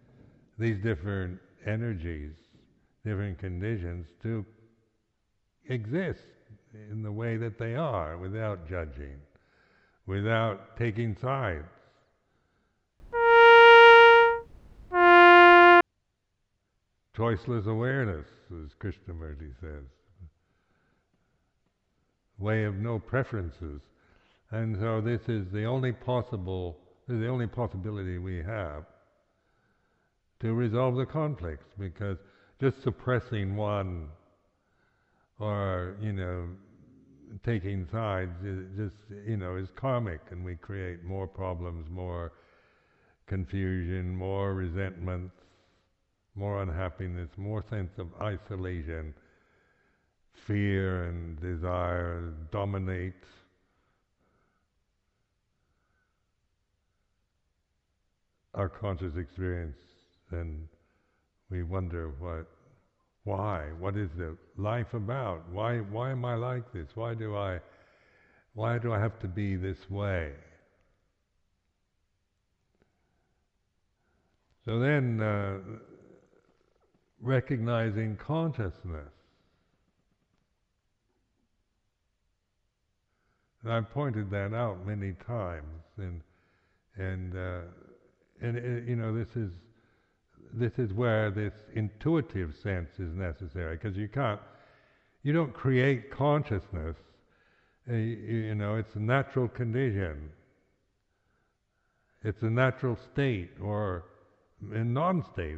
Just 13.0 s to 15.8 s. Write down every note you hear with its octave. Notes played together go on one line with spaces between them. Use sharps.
A#4
F4